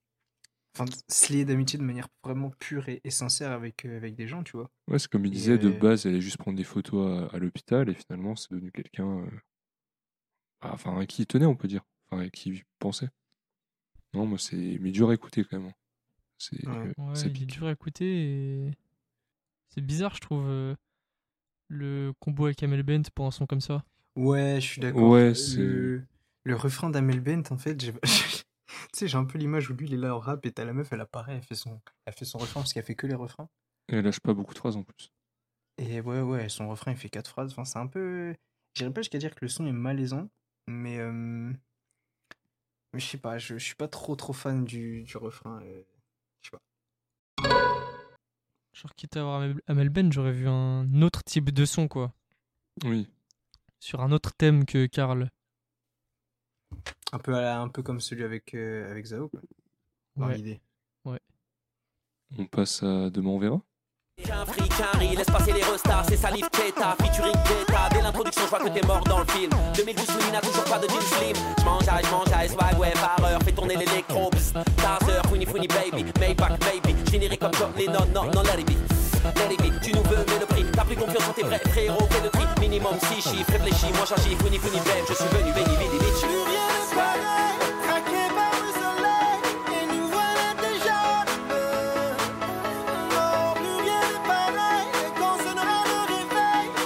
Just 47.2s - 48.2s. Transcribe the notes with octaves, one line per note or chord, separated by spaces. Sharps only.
C#6
C#5
B4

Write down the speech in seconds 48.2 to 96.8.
Genre, quitte à avoir Amel- Bent, j'aurais vu un autre type de son, quoi. Oui. Sur un autre thème que Karl. Un peu, à la- un peu comme celui avec, euh, avec Zao, quoi. Dans Ouais. l'idée. On passe à Demain on verra. Qu'un fric, un riz, laisse passer les restas, c'est salif Keta, featuring Greta. Dès l'introduction, je vois que t'es mort dans le film. 2012, Louis n'a toujours pas de jean slim. J'mange, je mange, swag, ouais, par heure, fais tourner l'électro. psst, Taser, funny, funny, baby, Maybach, maybe. J'finirai comme John Lennon, non, non, let it be. Tu nous veux, mais le prix. T'as plus confiance en tes vrais frérots, fais le tri. Minimum 6 chiffres, réfléchis, moi j'agis. Je suis venu, baby, baby, bitch. Plus rien ne pareil, craqué par le soleil, et nous voilà déjà demain. Non, plus rien n'est pareil, et quand sonnera le réveil,